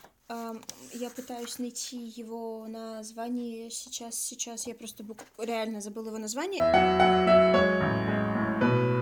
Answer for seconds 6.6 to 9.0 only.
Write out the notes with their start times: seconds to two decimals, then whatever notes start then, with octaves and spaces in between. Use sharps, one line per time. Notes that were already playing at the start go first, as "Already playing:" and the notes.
Already playing: E2 E5
6.73 F#3 F#5
7.00 F#3 F#5
7.27 F#3 E5
7.54 G#3 C#5
7.81 A1
8.08 G#3
8.35 A2
8.61 B2 B4